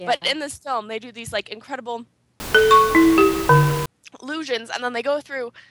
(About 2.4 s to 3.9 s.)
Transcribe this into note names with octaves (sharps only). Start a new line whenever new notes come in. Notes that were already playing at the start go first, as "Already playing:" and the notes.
A4
C#6
E4
G4
D3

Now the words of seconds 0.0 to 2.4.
But in this film, they do these like incredible